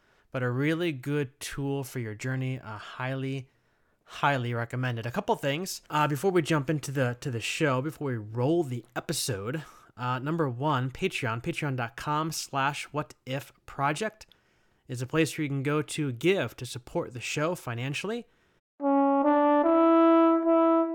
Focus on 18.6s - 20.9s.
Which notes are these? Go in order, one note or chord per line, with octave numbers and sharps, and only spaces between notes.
C#4
D4
E4
E4